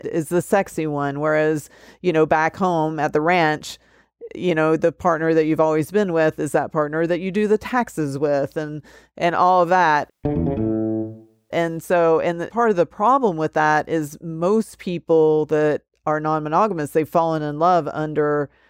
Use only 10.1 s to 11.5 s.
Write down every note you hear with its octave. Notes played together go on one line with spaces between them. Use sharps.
D3
E2
C#3
A2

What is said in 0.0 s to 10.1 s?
is the sexy one. Whereas, you know, back home at the ranch, you know the partner that you've always been with is that partner that you do the taxes with and and all of that.